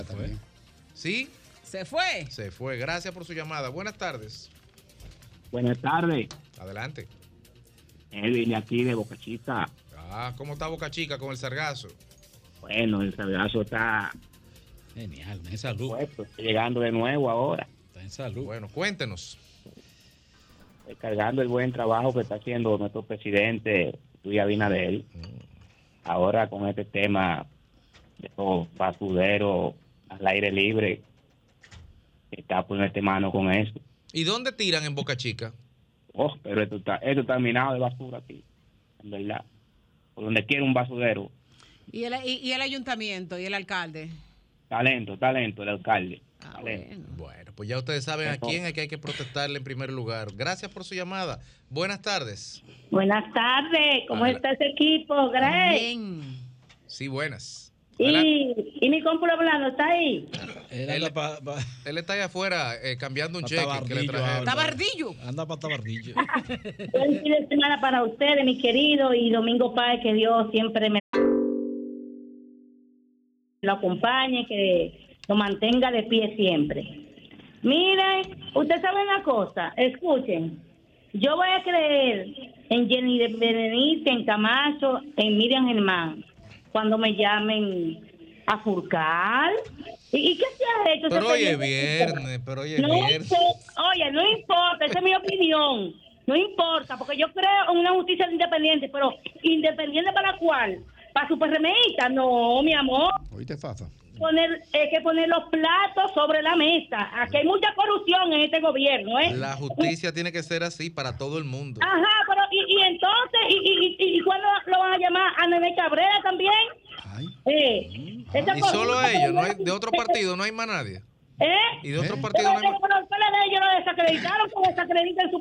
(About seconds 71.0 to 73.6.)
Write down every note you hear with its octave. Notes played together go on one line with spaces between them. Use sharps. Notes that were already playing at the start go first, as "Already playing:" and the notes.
B3 D4 G4 A4 B4 C5